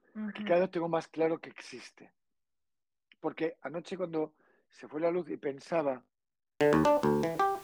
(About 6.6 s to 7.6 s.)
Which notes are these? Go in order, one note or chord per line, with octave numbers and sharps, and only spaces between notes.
D3
D#2
D4
D2
E3
G4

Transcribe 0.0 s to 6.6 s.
que cada vez tengo más claro que existe. Porque anoche cuando se fue la luz y pensaba,